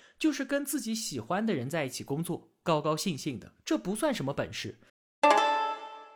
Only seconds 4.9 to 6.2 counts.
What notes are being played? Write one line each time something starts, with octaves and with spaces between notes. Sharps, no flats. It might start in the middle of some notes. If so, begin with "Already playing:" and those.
D4
G#3
A4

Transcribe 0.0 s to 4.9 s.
就是跟自己喜欢的人在一起工作，高高兴兴的，这不算什么本事。